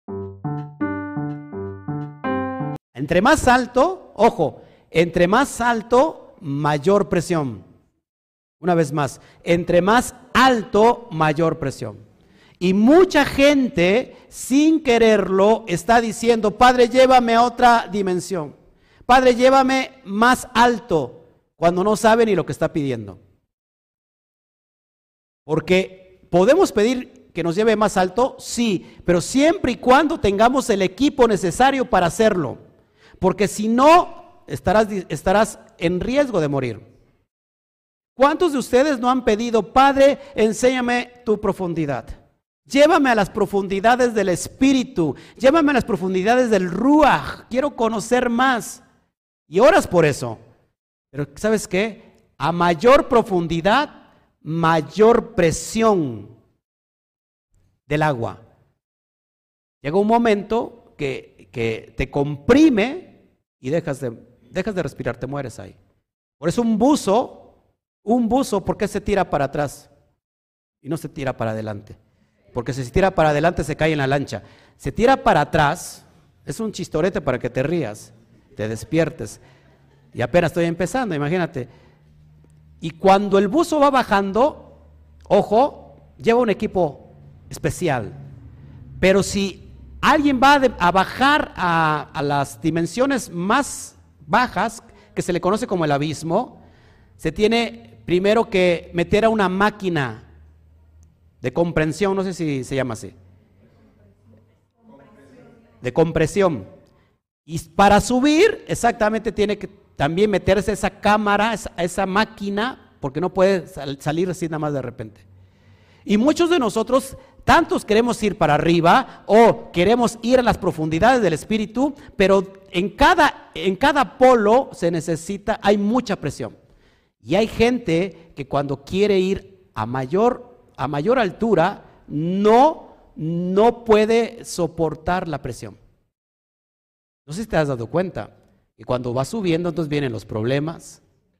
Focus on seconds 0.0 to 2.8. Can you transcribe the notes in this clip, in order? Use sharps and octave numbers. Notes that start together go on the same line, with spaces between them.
G2
D3
G2 D4
D3
G2
D3
G2 C4
D3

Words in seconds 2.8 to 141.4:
Entre más alto, ojo, entre más alto, mayor presión. Una vez más, entre más alto, mayor presión. Y mucha gente, sin quererlo, está diciendo, Padre, llévame a otra dimensión. Padre, llévame más alto, cuando no sabe ni lo que está pidiendo. Porque ¿Podemos pedir que nos lleve más alto? Sí, pero siempre y cuando tengamos el equipo necesario para hacerlo. Porque si no, estarás, estarás en riesgo de morir. ¿Cuántos de ustedes no han pedido, Padre, enséñame tu profundidad? Llévame a las profundidades del Espíritu, llévame a las profundidades del Ruach, quiero conocer más. Y oras por eso. Pero ¿sabes qué? A mayor profundidad, mayor presión del agua. Llega un momento que, te comprime y dejas de, dejas de respirar, te mueres ahí. Por eso un buzo, un buzo, ¿por qué se tira para atrás? Y no se tira para adelante. Porque si se tira para adelante se cae en la lancha. Se tira para atrás, es un chistorete para que te rías, te despiertes. Y apenas estoy empezando, imagínate. Y cuando el buzo va bajando, ojo, lleva un equipo especial. Pero si alguien va a bajar a, a las dimensiones más bajas, que se le conoce como el abismo, se tiene primero que meter a una máquina de comprensión, no sé si se llama así, de compresión. Y para subir, exactamente tiene que también meterse esa cámara, esa, esa máquina, porque no puede salir así nada más de repente. Y muchos de nosotros, tantos queremos ir para arriba o queremos ir a las profundidades del espíritu, pero en cada, en cada polo se necesita, hay mucha presión. Y hay gente que cuando quiere ir a mayor, a mayor altura, no, no puede soportar la presión. No sé si te has dado cuenta que cuando va subiendo, entonces vienen los problemas,